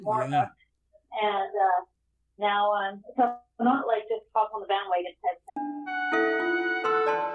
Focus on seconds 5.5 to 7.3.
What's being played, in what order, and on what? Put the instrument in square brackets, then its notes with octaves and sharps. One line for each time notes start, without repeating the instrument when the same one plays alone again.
[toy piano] D4
[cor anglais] F#5
[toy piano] E4 A4 E5
F4
[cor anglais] A4 [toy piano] B4 C6 E6
[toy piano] D5 A5 C6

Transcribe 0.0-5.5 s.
more yeah. And uh, now I'm so I'm not like just hop on the bandwagon type.